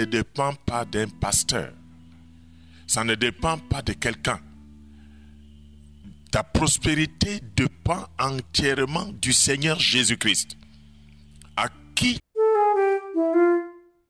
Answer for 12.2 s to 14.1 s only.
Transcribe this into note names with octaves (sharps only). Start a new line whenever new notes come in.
A4
G#4
G4
E4
F4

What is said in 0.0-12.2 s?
dépend pas d'un pasteur. Ça ne dépend pas de quelqu'un. Ta prospérité dépend entièrement du Seigneur Jésus-Christ, à qui